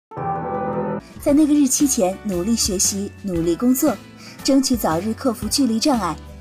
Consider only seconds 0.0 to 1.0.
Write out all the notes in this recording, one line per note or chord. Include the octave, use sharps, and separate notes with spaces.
A4
E2 G4
B4
E1
B4
E1
A4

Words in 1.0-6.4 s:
在那个日期前努力学习，努力工作。争取早日克服距离障碍，